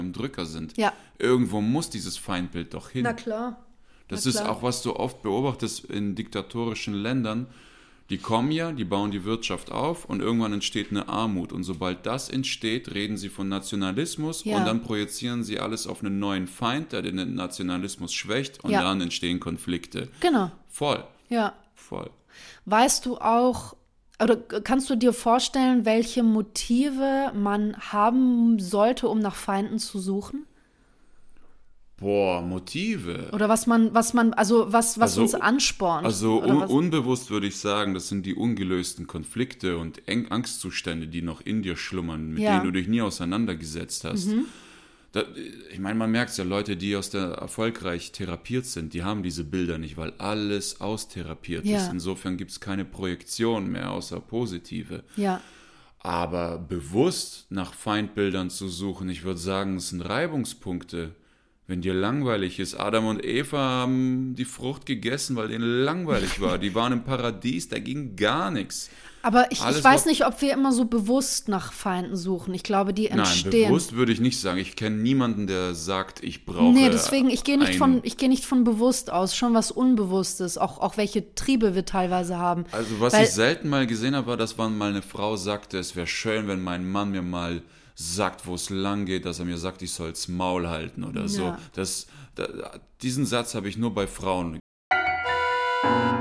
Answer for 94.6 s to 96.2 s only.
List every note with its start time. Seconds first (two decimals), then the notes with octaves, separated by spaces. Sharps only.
94.91 F#5 F6 B6
95.07 C#7
95.25 B4 F5 A6 F7
95.83 F#2 A#2 B3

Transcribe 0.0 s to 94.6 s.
am Drücker sind. Ja. Irgendwo muss dieses Feindbild doch hin. Na klar. Das Na ist klar. auch, was du oft beobachtest in diktatorischen Ländern. Die kommen ja, die bauen die Wirtschaft auf und irgendwann entsteht eine Armut. Und sobald das entsteht, reden sie von Nationalismus Ja. und dann projizieren sie alles auf einen neuen Feind, der den Nationalismus schwächt und Ja. dann entstehen Konflikte. Genau. Voll, Ja. voll. Weißt du auch, oder kannst du dir vorstellen, welche Motive man haben sollte, um nach Feinden zu suchen? Boah, Motive. Oder was man, was man, also was, was Also- uns anspornt? Also un unbewusst würde ich sagen, das sind die ungelösten Konflikte und Eng Angstzustände, die noch in dir schlummern, mit Ja. Mhm. denen du dich nie auseinandergesetzt hast. Da, ich meine, man merkt ja, Leute, die aus der erfolgreich therapiert sind, die haben diese Bilder nicht, weil alles austherapiert Ja. ist. Insofern gibt es keine Projektion mehr außer positive. ja, Aber bewusst nach Feindbildern zu suchen, ich würde sagen, es sind Reibungspunkte. Wenn dir langweilig ist, Adam und Eva haben die Frucht gegessen, weil denen langweilig war. Die waren im Paradies, da ging gar nichts. aber ich, ich weiß nicht, ob wir immer so bewusst nach Feinden suchen. Ich glaube, die Nein, entstehen. bewusst würde ich nicht sagen. Ich kenne niemanden, der sagt, ich brauche. Nee, deswegen, ich gehe nicht von, ich gehe nicht von bewusst aus, schon was Unbewusstes, auch, auch welche Triebe wir teilweise haben. Also was Weil- ich selten mal gesehen habe, war, dass man mal eine Frau sagte, es wäre schön, wenn mein Mann mir mal sagt, wo es lang geht, dass er mir sagt, ich soll's Maul halten oder so. Ja. Das, da, diesen Satz habe ich nur bei Frauen